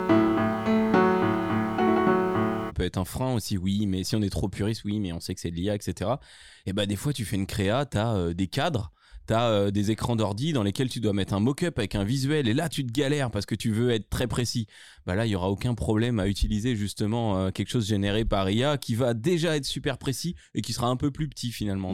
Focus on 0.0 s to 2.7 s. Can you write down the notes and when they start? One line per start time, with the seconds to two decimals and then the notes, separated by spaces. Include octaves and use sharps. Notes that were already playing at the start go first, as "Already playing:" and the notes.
Already playing: F#3 A3
0.09 A2 E4
0.37 A2
0.66 A3
0.94 F#3 F#4
1.22 A2
1.50 A2
1.78 A3 F#4
1.87 E4
1.96 F#4
2.07 F#3
2.35 A2